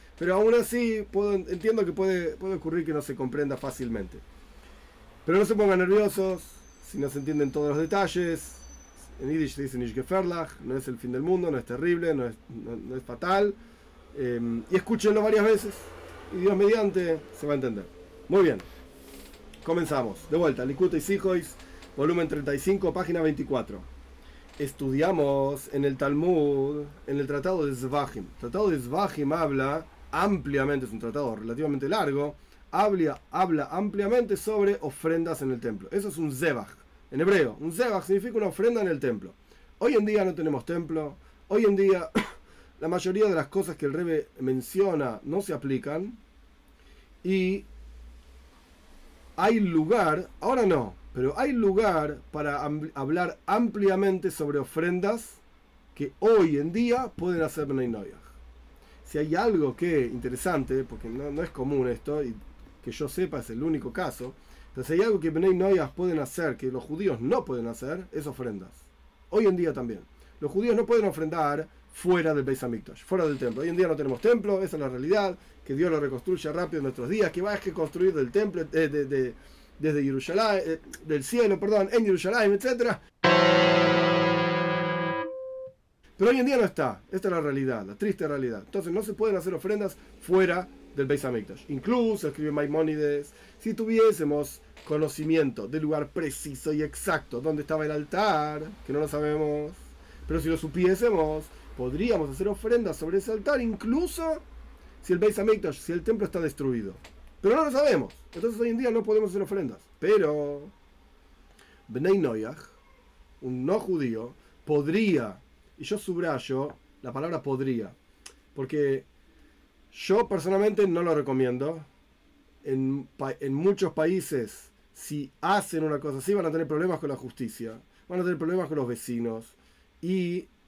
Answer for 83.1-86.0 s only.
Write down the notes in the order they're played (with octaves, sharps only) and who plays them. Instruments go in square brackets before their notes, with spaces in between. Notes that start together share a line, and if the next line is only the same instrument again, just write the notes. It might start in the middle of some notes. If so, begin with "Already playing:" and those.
[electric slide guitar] E3 F#3 [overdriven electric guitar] E4 C#5 [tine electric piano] C5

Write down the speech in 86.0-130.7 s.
Pero hoy en día no está. Esta es la realidad, la triste realidad. Entonces no se pueden hacer ofrendas fuera del Beis Hamikdash. Incluso, escribe Maimónides, si tuviésemos conocimiento del lugar preciso y exacto donde estaba el altar, que no lo sabemos, pero si lo supiésemos, podríamos hacer ofrendas sobre ese altar, incluso si el Beis Hamikdash, si el templo está destruido. Pero no lo sabemos. Entonces hoy en día no podemos hacer ofrendas. Pero Bnei Noyach, un no judío, podría, y yo subrayo la palabra podría, porque yo personalmente no lo recomiendo. En, muchos países, si hacen una cosa así, van a tener problemas con la justicia, van a tener problemas con los vecinos, y